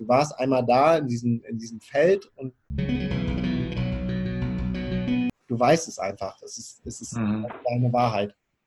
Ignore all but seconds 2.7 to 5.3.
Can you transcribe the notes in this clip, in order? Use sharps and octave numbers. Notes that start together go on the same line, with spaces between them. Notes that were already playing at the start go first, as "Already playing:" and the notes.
Already playing: C#2
C#3 F#3
B3
C#3 F#3
B1 E3
B1
F#3
B2 E3
B2
E3
B1 F#3
B1
B2
B2
B1
B1
B2 F#3
B2
B3